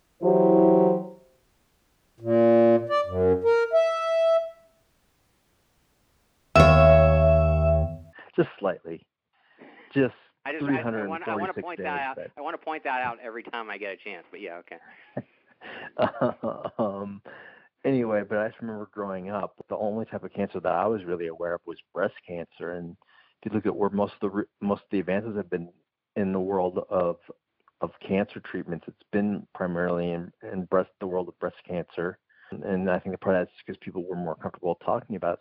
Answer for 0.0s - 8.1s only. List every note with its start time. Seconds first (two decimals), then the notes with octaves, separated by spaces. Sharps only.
0.23 E3 F#3 E4 G4 C5
2.20 A#2
2.89 D5
3.06 F#2
3.44 A#4
3.73 E5
6.56 D#2 C#5 E5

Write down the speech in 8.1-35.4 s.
just slightly, just I just I, I, want, I want to point that out. I want to point that out every time I get a chance. But yeah, okay. um, anyway, but I just remember growing up, the only type of cancer that I was really aware of was breast cancer. And if you look at where most of the most of the advances have been in the world of of cancer treatments, it's been primarily in, in breast the world of breast cancer. And I think the part of that's because people were more comfortable talking about it.